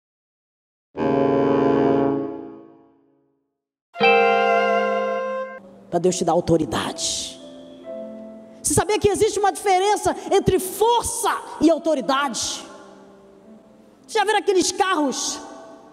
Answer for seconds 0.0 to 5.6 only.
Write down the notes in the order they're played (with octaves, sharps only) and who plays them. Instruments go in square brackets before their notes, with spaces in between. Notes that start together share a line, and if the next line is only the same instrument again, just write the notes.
[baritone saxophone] D#2 [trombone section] A2 C#3
[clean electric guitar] G#3 G5 [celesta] A#4 E7 [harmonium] C5 [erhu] F5